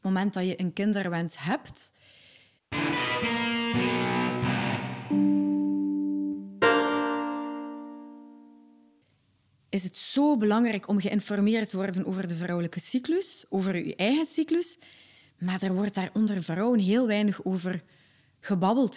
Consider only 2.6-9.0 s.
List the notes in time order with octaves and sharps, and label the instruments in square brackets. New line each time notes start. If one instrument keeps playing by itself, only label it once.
[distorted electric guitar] D3 E3
B4 D#5
A#3
B2 F#3
C2 A#2
[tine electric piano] G3 D4
[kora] A#3 D4 A#4 C5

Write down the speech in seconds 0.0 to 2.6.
moment dat je een kinderwens hebt,